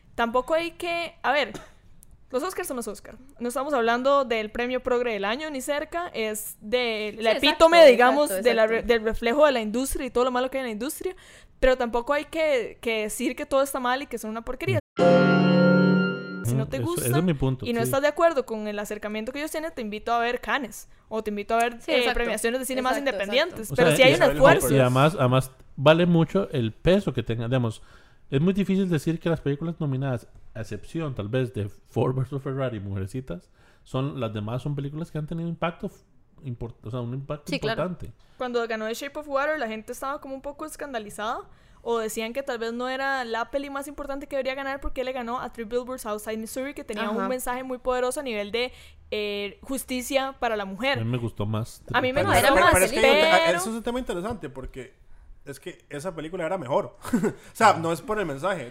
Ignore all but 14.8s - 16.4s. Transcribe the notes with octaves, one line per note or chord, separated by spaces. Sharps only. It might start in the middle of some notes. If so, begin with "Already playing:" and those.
D3 F#3 B3 F4 G4 C5 F6